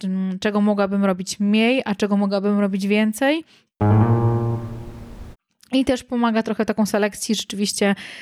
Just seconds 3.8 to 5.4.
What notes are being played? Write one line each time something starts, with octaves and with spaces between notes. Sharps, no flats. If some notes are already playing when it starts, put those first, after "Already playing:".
G#2
A2
A#2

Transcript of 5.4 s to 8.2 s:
I też pomaga trochę taką selekcji rzeczywiście